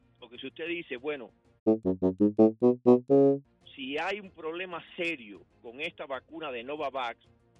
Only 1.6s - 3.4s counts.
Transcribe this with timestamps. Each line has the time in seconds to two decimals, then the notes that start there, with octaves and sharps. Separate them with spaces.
1.67 A2
1.85 F#2
2.02 F#2
2.20 G#2
2.39 A2
2.62 B2
2.87 B2
3.10 C#3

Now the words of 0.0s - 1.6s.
Porque si usted dice, bueno,